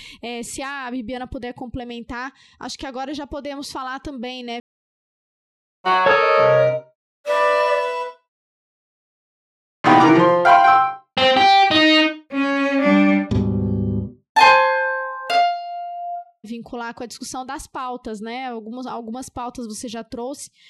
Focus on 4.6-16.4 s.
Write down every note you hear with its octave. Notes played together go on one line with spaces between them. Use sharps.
F#3 F#4
A4 A#4 C#5 D#6
D#5
G2 C3
B4 D5 E5
A#2 E3 B3 D#4 G4
D#3 E3 A#4 A#5 D6 F#6
F3 C6
F5 G5 B5 C6 F6
G5 C6 E6
C4
G4
D#4
C#4
G3 D4
D2 G#2 B2 G3
C5 G#5 A5
F5